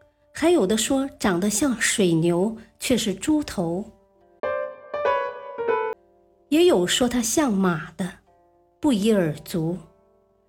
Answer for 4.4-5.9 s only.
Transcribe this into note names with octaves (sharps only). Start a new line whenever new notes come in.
C5 D5
D5
B4 C#5
A#4
A4 B4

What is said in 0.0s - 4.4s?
还有的说长得像水牛却是猪头，